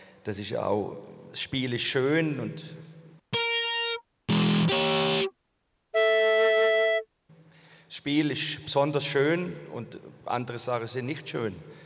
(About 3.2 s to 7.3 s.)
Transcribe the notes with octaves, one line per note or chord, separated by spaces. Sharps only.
A#4
E3 G#3
G4 C#5
A4 E5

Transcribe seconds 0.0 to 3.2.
Das ist ja auch, das Spiel ist schön und